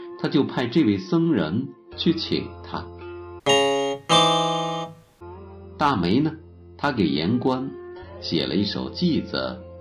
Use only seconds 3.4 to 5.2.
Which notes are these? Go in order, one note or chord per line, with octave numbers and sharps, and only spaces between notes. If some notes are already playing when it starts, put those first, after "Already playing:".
C#3 A#5
E3 D#4 C5 D6